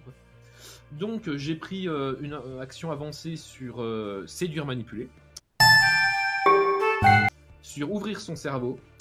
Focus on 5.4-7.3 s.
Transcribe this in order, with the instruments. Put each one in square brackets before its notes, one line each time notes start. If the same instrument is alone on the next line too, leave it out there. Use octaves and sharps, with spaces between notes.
[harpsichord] A5
[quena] G5
[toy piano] G4
[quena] A4
[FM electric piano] G#2 G5 C7 [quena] F#5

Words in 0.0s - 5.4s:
quoi. Donc, euh, j'ai pris euh, une action avancée sur euh, séduire, manipuler,